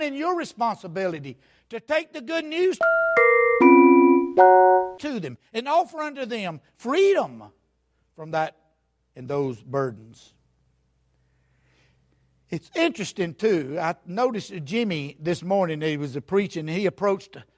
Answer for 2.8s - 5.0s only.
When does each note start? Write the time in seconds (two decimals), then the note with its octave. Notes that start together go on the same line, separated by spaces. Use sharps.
2.81 E5 F6
3.17 A#4 B4 D6 A#6 C7
3.61 C4 C#4 F4 B5 D7
4.37 F#4 C#5 F#5 A#5 F#6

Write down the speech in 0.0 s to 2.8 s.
and your responsibility to take the good news